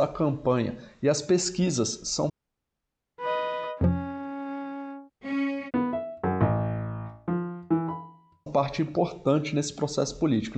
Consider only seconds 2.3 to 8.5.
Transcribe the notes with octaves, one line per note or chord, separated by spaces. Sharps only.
B4 D#5
F2 C3 F3 C#4
C#4
B3
E5
F#2
A1
F3
E3
B5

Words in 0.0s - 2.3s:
a campanha e as pesquisas são